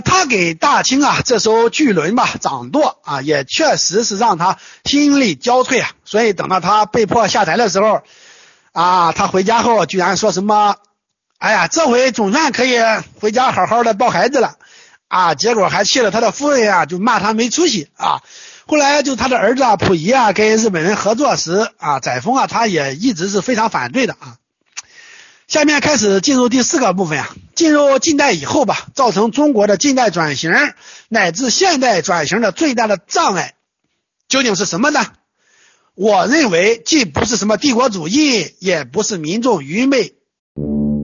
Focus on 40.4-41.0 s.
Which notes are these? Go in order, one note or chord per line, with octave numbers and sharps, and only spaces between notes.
D2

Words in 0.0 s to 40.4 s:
他给大清啊这艘巨轮吧掌舵啊，也确实是让他心力交瘁啊。所以等到他被迫下台的时候啊，他回家后居然说什么：“哎呀，这回总算可以回家好好的抱孩子了。”啊，结果还气了他的夫人啊，就骂他没出息啊。后来就他的儿子啊，溥仪啊，跟日本人合作时啊，载沣啊，他也一直是非常反对的啊。下面开始进入第四个部分啊，进入近代以后吧，造成中国的近代转型乃至现代转型的最大的障碍究竟是什么呢？我认为既不是什么帝国主义，也不是民众愚昧